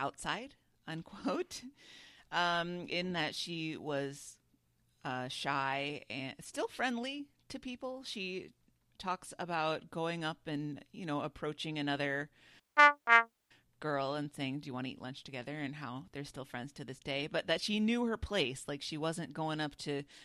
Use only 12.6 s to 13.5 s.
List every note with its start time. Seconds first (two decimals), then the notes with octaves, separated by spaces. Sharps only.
12.78 D4
13.08 A#3